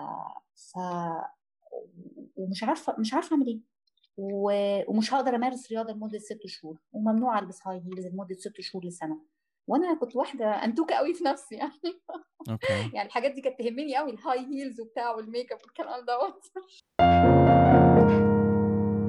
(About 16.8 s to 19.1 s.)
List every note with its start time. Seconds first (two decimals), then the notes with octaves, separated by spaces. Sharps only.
16.99 F2 F5
17.23 C#3 F3 A#3
17.47 F2 F5
17.65 F#5
17.71 C#3 F3 A#3 F5
17.96 G#2 A#4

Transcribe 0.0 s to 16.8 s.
ف ومش عارفة مش عارفة أعمل إيه. و... ومش هقدر أمارس رياضة لمدة ست شهور وممنوع ألبس high heels لمدة ست شهور لسنة. وأنا كنت واحدة أنتوكة قوي في نفسي يعني. okay. يعني الحاجات دي كانت تهمني قوي ال high heels وبتاع وال make up والكلام دوت.